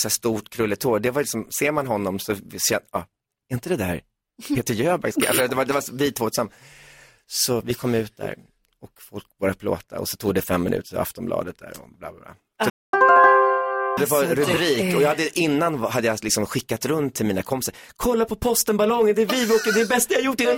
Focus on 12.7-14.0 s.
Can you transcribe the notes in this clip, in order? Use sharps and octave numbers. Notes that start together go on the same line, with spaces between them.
G4
C5
F5
G#5
G4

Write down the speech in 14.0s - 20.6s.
det var Alltså, det rubrik och jag hade, innan hade jag liksom skickat runt till mina kompisar. Kolla på postenballongen, det är vi vi åker, det är det bästa jag gjort i hela